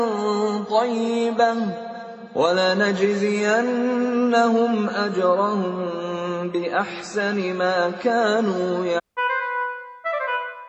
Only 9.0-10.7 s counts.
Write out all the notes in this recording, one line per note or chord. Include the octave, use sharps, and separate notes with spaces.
B4
C5
B4
E5
D5
C5
B4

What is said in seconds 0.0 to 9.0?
طيبة ولنجزينهم أجرهم